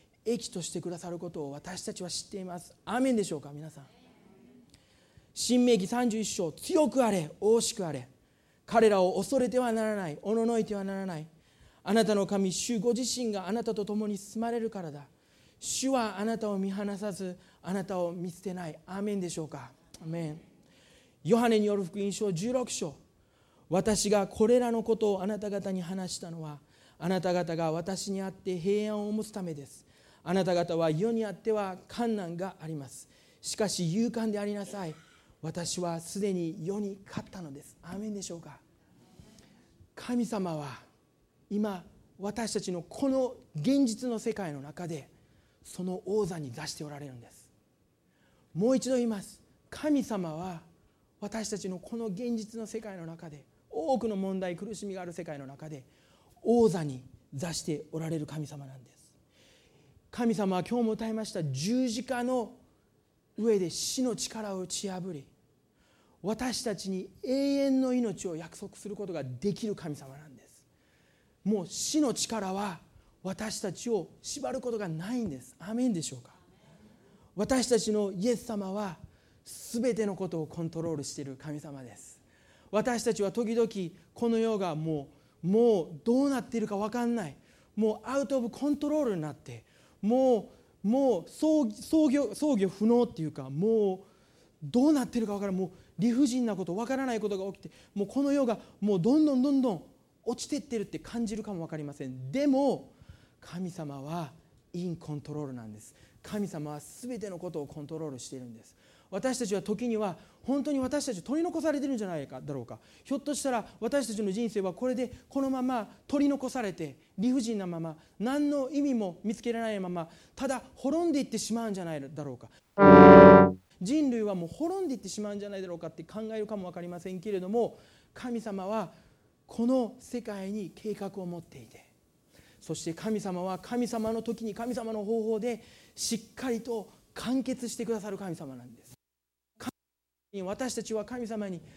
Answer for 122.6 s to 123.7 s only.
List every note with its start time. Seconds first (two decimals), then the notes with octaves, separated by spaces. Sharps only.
122.78 F#2 D3 G3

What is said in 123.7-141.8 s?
人類はもう滅んでいってしまうんじゃないだろうかって考えるかも分かりませんけれども神様はこの世界に計画を持っていてそして神様は神様の時に神様の方法でしっかりと完結してくださる神様なんです。私たちは神様に